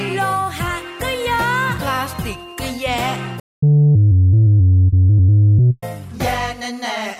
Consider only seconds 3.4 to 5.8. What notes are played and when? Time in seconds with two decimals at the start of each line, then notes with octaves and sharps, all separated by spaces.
3.62 D3
3.95 G#2
4.11 F#2
4.33 A2
4.47 G#2
4.60 F#2
4.92 F#2
5.09 G#2
5.18 F#2
5.28 G#2
5.58 B2